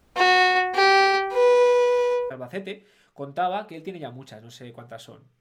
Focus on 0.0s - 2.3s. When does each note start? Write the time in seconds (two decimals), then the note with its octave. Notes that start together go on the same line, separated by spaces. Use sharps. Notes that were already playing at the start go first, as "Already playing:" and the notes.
0.17 F#4
0.75 G4
1.33 B4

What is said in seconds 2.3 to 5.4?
Albacete, contaba que él tiene ya muchas, no sé cuántas son.